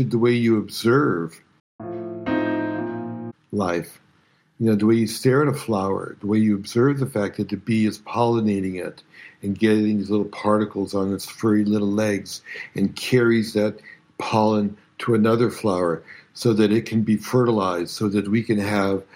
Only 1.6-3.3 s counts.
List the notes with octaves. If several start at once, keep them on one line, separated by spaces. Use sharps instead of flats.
A2 F3
A2 F3 C4 D#4
A#2 F3